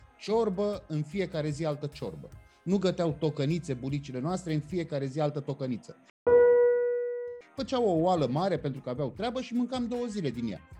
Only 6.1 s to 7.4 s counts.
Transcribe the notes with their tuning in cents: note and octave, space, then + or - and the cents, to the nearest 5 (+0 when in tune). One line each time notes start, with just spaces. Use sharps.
B4 -35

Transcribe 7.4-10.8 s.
Făceau o oală mare pentru că aveau treabă și mâncam două zile din ea.